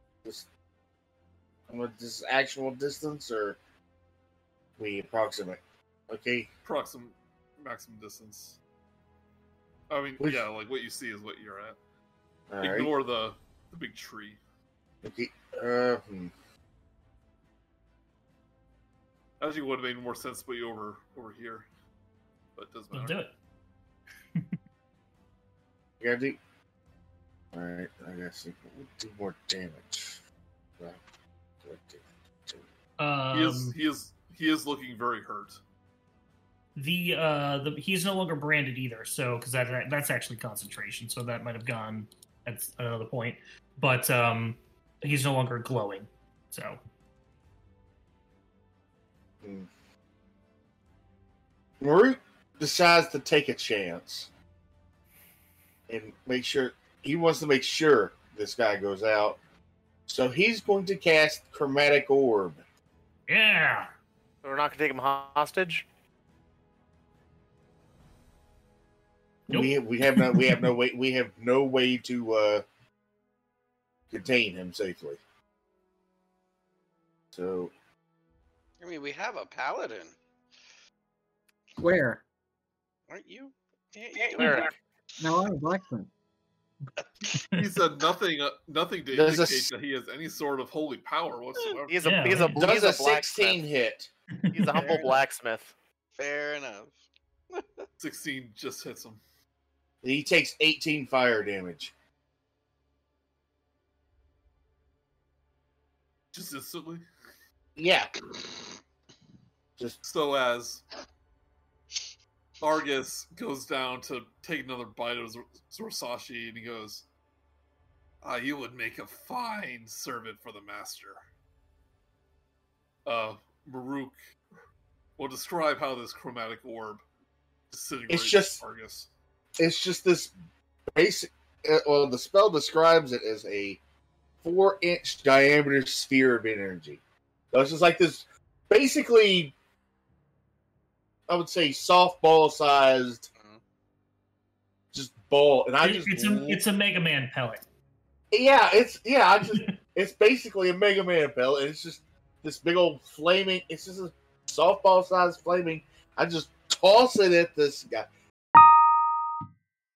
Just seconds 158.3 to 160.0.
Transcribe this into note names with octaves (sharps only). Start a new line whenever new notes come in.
A#5 D#6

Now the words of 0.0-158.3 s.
Just with this actual distance, or we approximate? Okay, Proximate maximum distance. I mean, Which- yeah, like what you see is what you're at. All right. Ignore the the big tree. Okay. Uh, hmm. Actually, would have made more sense to put you over over here, but it doesn't We'll matter. do it. You gotta do. All right. I guess we will do more damage. Right. What do I do? Um, He is he is he is looking very hurt. the uh, the he's no longer branded either, so because that, that that's actually concentration, so that might have gone at another point. But um, he's no longer glowing, so Hmm. Murook decides to take a chance and make sure he wants to make sure this guy goes out. So he's going to cast Chromatic Orb. yeah. We're not gonna take him hostage. Nope. We we have no we have no way we have no way to uh, contain him safely. So I mean, we have a paladin, Where? aren't you? Can't you do No, I'm a blacksmith. He said nothing uh, nothing to There's a indicate s- that he has any sort of holy power whatsoever. he's a Yeah. he's a does he's a a sixteen hit. He's a humble blacksmith. Fair enough. Sixteen just hits him. He takes eighteen fire damage. Just instantly. Yeah. Just So as Argus goes down to take another bite of Zor- Zorsashi, and he goes, "Ah, you would make a fine servant for the master." Uh, Murook will describe how this chromatic orb disintegrates just- Argus. It's just this basic. Uh, well, the spell describes it as a four-inch diameter sphere of energy. So it's just like this, basically. I would say softball-sized, Mhm. just ball, and I It- just it's a it's a Mega Man pellet. yeah, it's yeah, I just it's basically a Mega Man pellet. And it's just this big old flaming. It's just a softball-sized flaming. I just toss it at this guy,